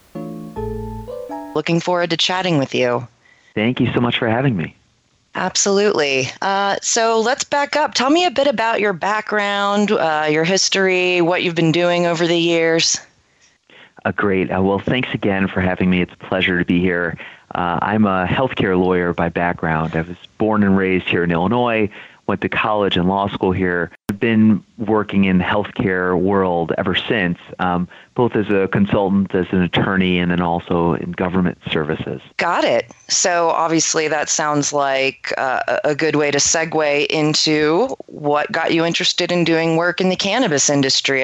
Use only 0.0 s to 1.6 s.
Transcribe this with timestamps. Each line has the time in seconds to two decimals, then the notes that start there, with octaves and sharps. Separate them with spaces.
0.15 E3 A3 D4 F4 C#5
0.56 G#1 A2 A3 G#4 A4 A5
1.08 B4 C5 D5
1.29 D4 E5 G#5 A#5